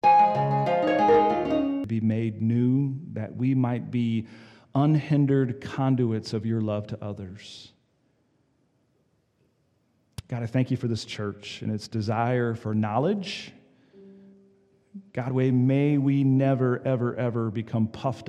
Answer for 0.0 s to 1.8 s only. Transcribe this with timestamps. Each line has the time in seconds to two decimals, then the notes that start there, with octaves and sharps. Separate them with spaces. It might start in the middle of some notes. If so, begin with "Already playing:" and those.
0.03 F3 G#5
0.19 G#3
0.35 C#3
0.51 G#3
0.66 F3 F5
0.82 D#4 C#5
0.99 G#3
1.08 A#4
1.14 D#4
1.29 D#2 F4
1.45 C#4
1.50 D#4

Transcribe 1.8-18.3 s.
be made new, that we might be unhindered conduits of your love to others. God, I thank you for this church and its desire for knowledge. God, may we never, ever, ever become puffed